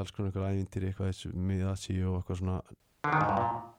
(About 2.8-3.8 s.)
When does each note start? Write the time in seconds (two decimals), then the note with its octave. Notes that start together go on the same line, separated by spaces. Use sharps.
3.04 D3
3.13 D#3
3.21 G#2
3.29 G2
3.37 A#2